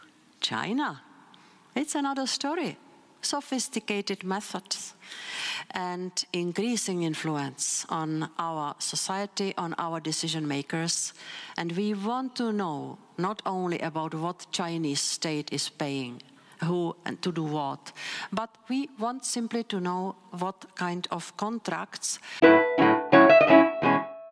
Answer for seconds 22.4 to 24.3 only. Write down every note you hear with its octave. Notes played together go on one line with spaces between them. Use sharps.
A2 F#3 C#4 E4 B4
A2 F#3 C#4 E4
A2 F#3 C#4 E4 C#5
E5
D#5
A2 F#3 C#4 E4 E5
E2 B2 G#3 C#4